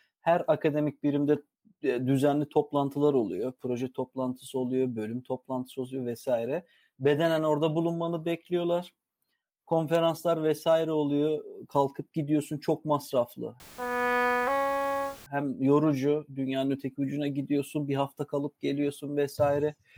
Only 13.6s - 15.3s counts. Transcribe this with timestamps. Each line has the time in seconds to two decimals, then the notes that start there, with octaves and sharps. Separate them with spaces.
13.80 B3
14.47 C#4